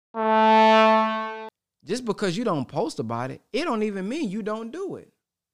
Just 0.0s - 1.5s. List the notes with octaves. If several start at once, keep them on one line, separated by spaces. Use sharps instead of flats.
A3